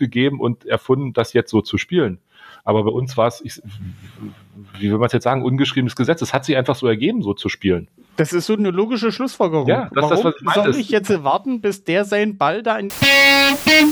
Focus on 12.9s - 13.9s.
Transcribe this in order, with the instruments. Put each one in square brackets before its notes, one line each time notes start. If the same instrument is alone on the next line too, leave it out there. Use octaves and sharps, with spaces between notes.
[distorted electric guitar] C#4
D#4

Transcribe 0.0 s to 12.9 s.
gegeben und erfunden, das jetzt so zu spielen. Aber bei uns war es, ich, wie will man es jetzt sagen, ungeschriebenes Gesetz. Es hat sich einfach so ergeben, so zu spielen. Das ist so eine logische Schlussfolgerung. Ja, das, Warum das, ich soll ich jetzt warten, bis der seinen Ball da in